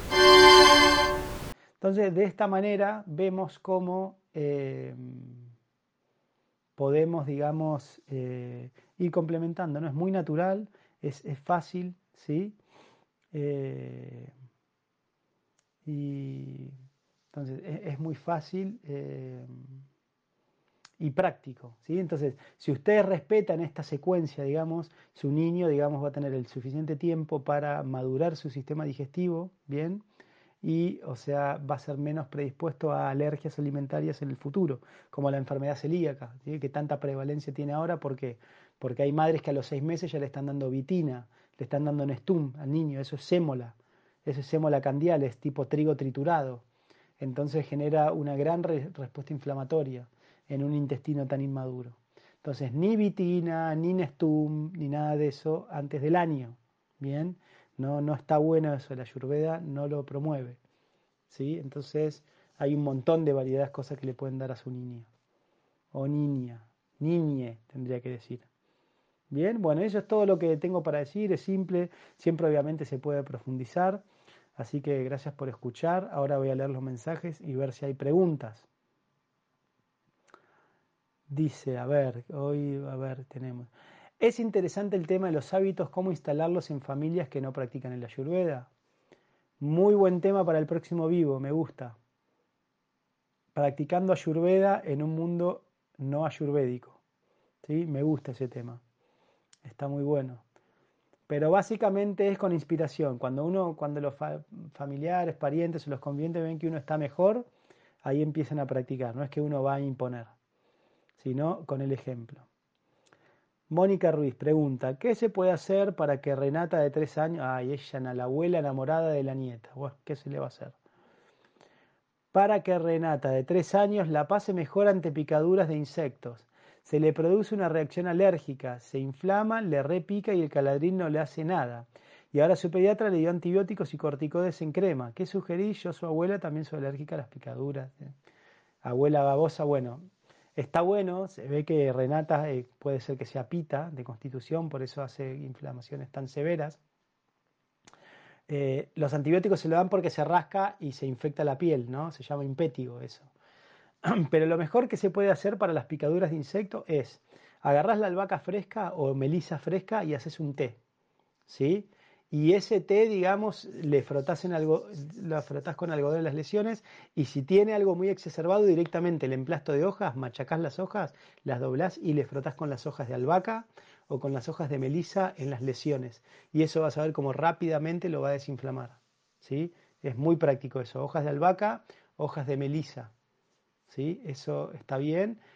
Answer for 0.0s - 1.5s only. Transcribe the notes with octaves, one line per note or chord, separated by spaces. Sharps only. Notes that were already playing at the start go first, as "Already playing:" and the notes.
D4 F#4 D5 A5 C6 G6